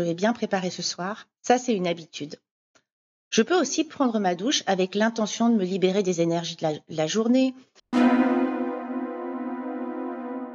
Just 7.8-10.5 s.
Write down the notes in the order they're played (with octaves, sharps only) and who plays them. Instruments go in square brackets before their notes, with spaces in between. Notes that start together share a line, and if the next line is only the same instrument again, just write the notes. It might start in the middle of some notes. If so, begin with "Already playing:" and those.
[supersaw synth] B3 C4 D#4 F4 B4